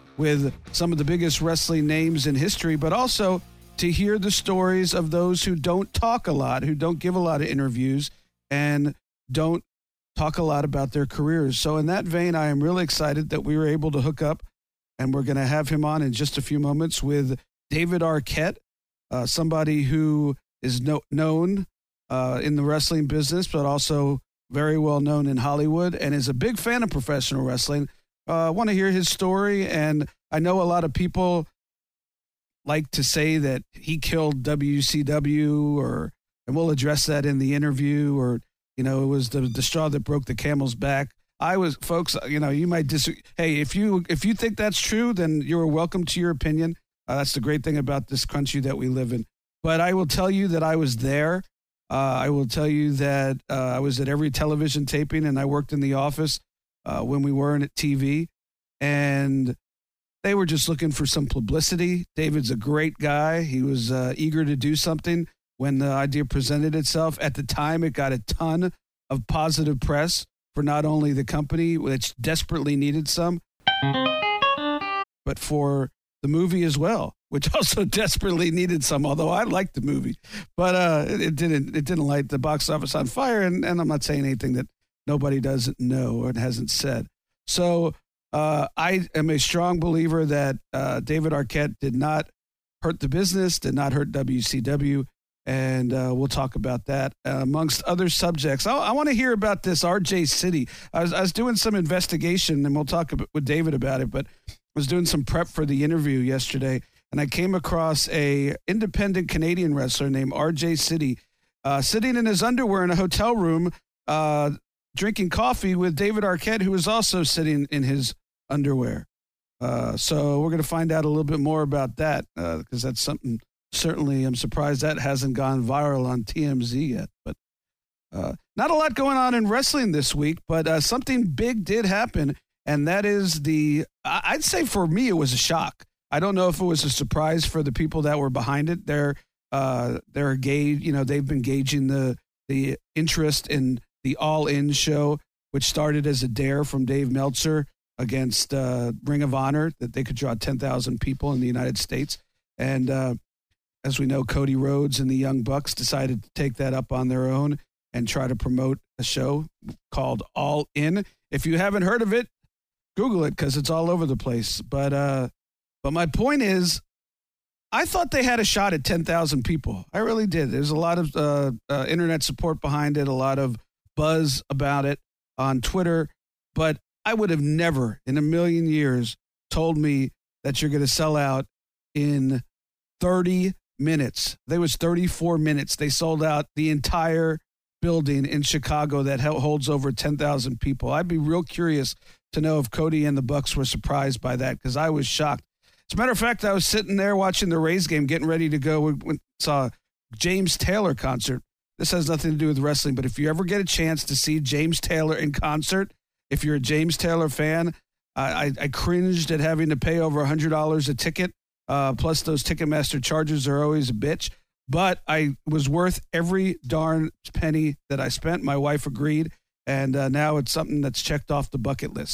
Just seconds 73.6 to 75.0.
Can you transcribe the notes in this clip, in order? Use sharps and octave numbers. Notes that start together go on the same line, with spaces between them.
G5
C#3
C4
D#5
G#4
C#5
D4
G4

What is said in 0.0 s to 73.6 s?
with some of the biggest wrestling names in history, but also to hear the stories of those who don't talk a lot, who don't give a lot of interviews, and don't talk a lot about their careers. So, in that vein, I am really excited that we were able to hook up, and we're going to have him on in just a few moments with David Arquette, uh, somebody who is no, known uh, in the wrestling business, but also very well known in Hollywood and is a big fan of professional wrestling. Uh, I want to hear his story, and I know a lot of people like to say that he killed WCW, or and we'll address that in the interview, or you know, it was the the straw that broke the camel's back. I was, folks. You know, you might disagree. Hey, if you if you think that's true, then you're welcome to your opinion. Uh, that's the great thing about this country that we live in. But I will tell you that I was there. Uh, I will tell you that uh, I was at every television taping, and I worked in the office uh, when we weren't at TV, and they were just looking for some publicity. David's a great guy. He was uh, eager to do something when the idea presented itself. At the time, it got a ton of positive press for not only the company, which desperately needed some,